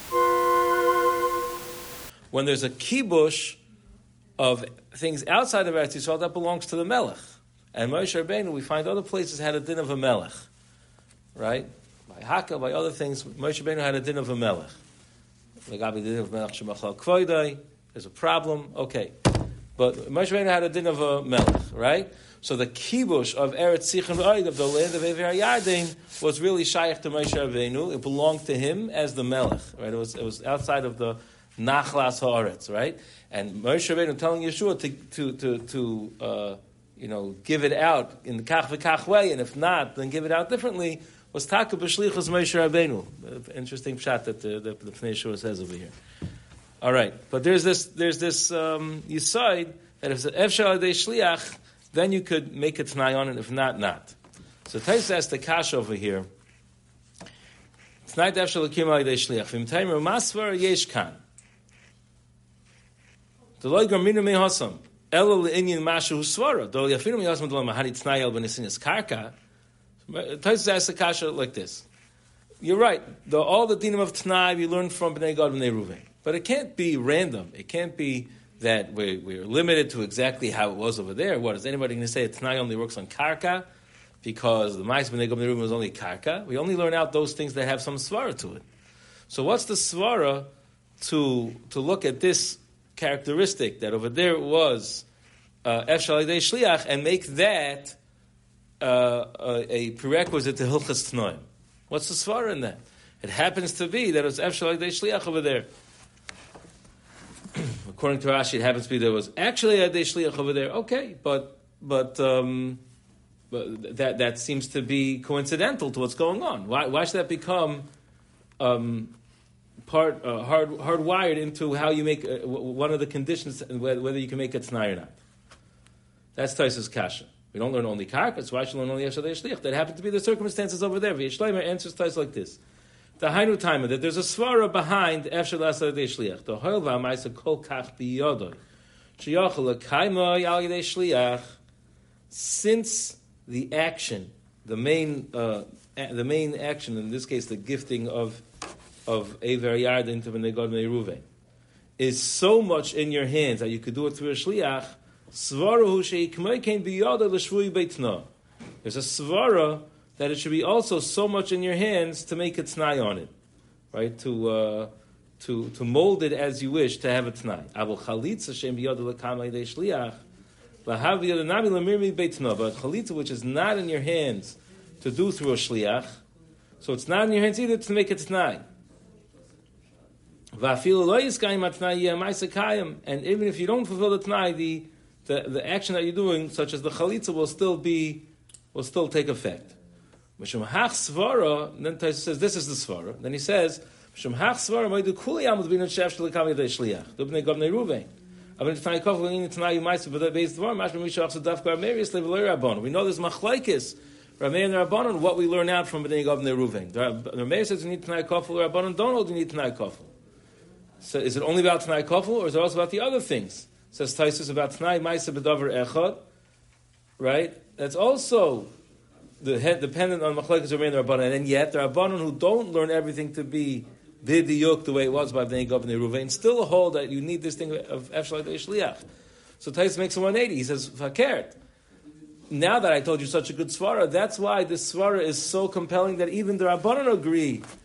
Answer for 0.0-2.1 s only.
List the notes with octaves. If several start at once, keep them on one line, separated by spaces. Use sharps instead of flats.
F4 B4 C6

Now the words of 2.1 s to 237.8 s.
when there's a kibush of things outside of Eretz Yisrael that belongs to the Melech. And Moshe Rabbeinu, we find other places had a din of a Melech, right? By Haka, by other things, Moshe Rabbeinu had a din of a Melech. There's a problem, okay. But Moshe Rabbeinu had a din of a Melech, right? So the kibush of Eretz Sichon of the land of Ever Yardin, was really shaykh to Moshe Rabbeinu. It belonged to him as the Melech, right? It was, it was outside of the nachlas haaretz, right? And Moshe Rabbeinu telling Yeshua to to to, to uh, you know give it out in the kach v'kach way, and if not, then give it out differently. Was taka b'shlichus Moshe Rabbeinu. Interesting shot that the the, the Yeshua says over here. All right, but there's this there's this um, yisaid that if it's efshal shliach, then you could make a t'nai on it. If not, not. So Tais asks the kash over here. T'nai efshal al shliach. V'imtayim masvar yesh kan. The loy graminu me hasam. Elo le'inyin mashu svara. Do yafinu me hasam d'lama hari t'nayel b'nesinis karka. Taisus asks the kasha like this. You're right. The, all the dinim of Tanai we learned from Bnei God Bnei Ruvain. But it can't be random. It can't be that we're, we're, limited to exactly how it was over there. What is anybody going to say? Tanai only works on karka because the Ma'is Bnei God Bnei Ruvain was only karka. We only learn out those things that have some svara to it. So what's the svara to to look at this characteristic that over there was uh, Shliach and make that uh, a, prerequisite to Hilchas Tnoim. What's the svara in that? It happens to be that it was Efshal Shliach over there. According to Rashi, it happens to be there was actually a Shliach over there. Okay, but but um, but that that seems to be coincidental to what's going on. Why why should that become um, part uh, hard hardwired into how you make uh, one of the conditions whether, whether you can make a t'nai or not. That's Taisa's kasha. We don't learn only karkas. Why should we learn only yeshadei shlich? That happened to be the circumstances over there. V'yishleimer answers Taisa like this: The hainu timer that there's a svara behind efshad asadei shliach. The hoil v'amaisa kol kach biyodoi sheyachol kaimoi al yedei shliach. Since the action, the main, uh, the main action in this case, the gifting of of Aver Yardin to Benegod Ruven is so much in your hands that you could do it through a shliach. Svara sheikmeikein biyada l'shvui beitna. There's a svara that it should be also so much in your hands to make a t'nai on it, right? To uh, to to mold it as you wish to have a t'nai. Avol chalitza shem biyada l'kamei de shliach. Lahav chalitza which is not in your hands to do through a shliach, so it's not in your hands either to make a t'nai. And even if you don't fulfill the Tanai, the, the, the action that you're doing, such as the Chalitza, will still be, will still take effect. Then Taisa says, this is the Svara. Then he says, Mishum hach svara moidu kuli amud binu shef shel kam yedei shliach. Dubnei govnei ruvein. Aber tnai kof lo in tnai yumaisa but beis dvar mash b'misha achsa daf gar meris le v'loi rabon. We know there's machlaikis Rameh and Rabbanon, what we learn out from Bnei Gov and Reuven. The Rameh says you need Tanai Kofel, Rabbanon don't hold you need Tanai Kofel. So is it only about Tanai Kofel, or is it also about the other things? Says Taisus about Tanai Maisa B'Davar Echad, right? That's also the head, dependent on Machlekes Rameh and Rabbanon, and yet the Rabbanon who don't learn everything to be Bidiyuk the yoke the way it was by Bnei Gov and Reuven still hold that you need this thing of Efshal Shliach. So Taisus makes a 180. He says, Fakert now that I told you such a good svara, that's why this svara is so compelling that even the Rabbanon agree